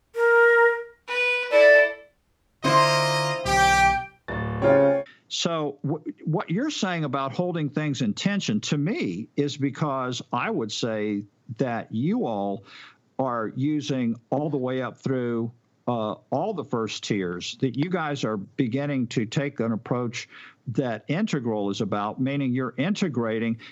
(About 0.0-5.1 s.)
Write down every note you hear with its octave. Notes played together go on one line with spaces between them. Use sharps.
A#4
B4
E4 A4 D5
D3 A#3 C4 E4 F4 C5 D#5
B1 D3 G4 G5
D1 A6
C#3 C4 F4 G4 C#5